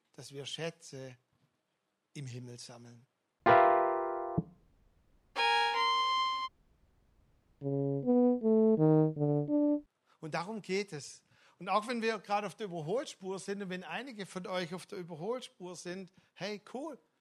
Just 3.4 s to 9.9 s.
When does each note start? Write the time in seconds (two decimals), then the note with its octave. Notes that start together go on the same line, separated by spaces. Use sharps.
3.46 F4 G4 A#4 B4 E5 F5
5.36 A#4 G#5
5.75 C6
7.62 C#3
8.04 B3
8.43 A3
8.78 D#3
9.17 D3
9.48 D4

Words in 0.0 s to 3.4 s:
Dass wir Schätze im Himmel sammeln.